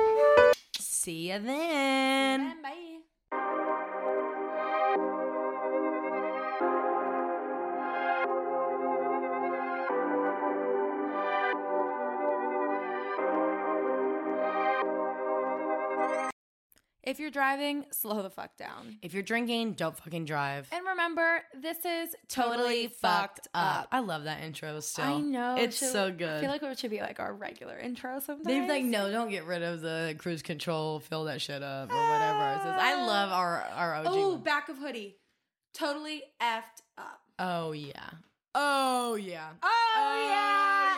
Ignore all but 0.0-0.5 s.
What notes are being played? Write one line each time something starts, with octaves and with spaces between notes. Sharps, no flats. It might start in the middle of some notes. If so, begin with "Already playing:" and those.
Already playing: A4
D5
B4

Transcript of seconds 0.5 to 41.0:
See you then. Bye. If you're driving, slow the fuck down. If you're drinking, don't fucking drive. And remember, this is totally, fucked up. I love that intro still. I know. It's Should- so I good. feel like it should be like our regular intro sometimes. They've like, no, don't get rid of the cruise control, fill that shit up, or whatever says. I ah. love our, our OG. Oh, back of hoodie. Totally effed up. oh, yeah. Oh, yeah. Oh, oh yeah.